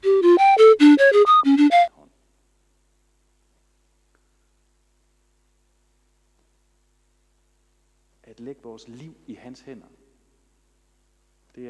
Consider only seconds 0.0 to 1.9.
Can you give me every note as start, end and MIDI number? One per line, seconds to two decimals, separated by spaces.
0.04 0.20 67
0.22 0.36 65
0.38 0.55 79
0.58 0.72 69
0.80 0.94 62
0.98 1.10 73
1.13 1.22 68
1.26 1.40 87
1.45 1.55 61
1.57 1.67 62
1.71 1.82 77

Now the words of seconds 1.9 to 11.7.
hånd. At lægge vores liv i hans hænder, det